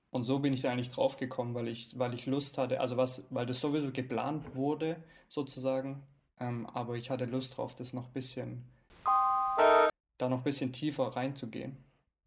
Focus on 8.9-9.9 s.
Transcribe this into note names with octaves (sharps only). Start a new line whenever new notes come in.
G5 C6 D#6
D#4 A4 A#4 E5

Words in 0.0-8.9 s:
Und so bin ich da eigentlich drauf gekommen, weil ich, weil ich Lust hatte, also was, weil das sowieso geplant wurde, sozusagen, ähm, aber ich hatte Lust drauf, das noch ein bisschen,